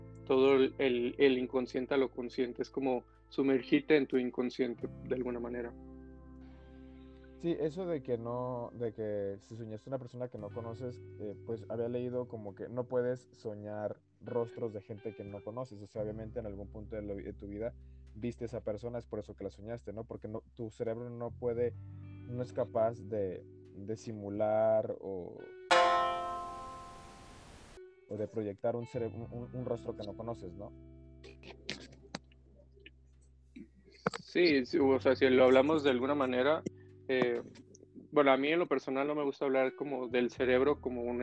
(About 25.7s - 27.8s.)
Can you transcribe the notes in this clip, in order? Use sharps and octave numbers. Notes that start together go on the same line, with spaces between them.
C3 F3 A3 C4